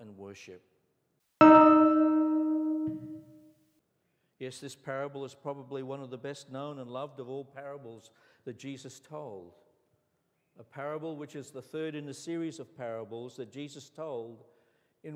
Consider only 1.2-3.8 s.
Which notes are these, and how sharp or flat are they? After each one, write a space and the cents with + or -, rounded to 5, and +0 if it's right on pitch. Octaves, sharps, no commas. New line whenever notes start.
D#4 +0 D5 +45 E6 +0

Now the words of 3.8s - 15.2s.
Yes, this parable is probably one of the best known and loved of all parables that Jesus told. A parable which is the third in a series of parables that Jesus told in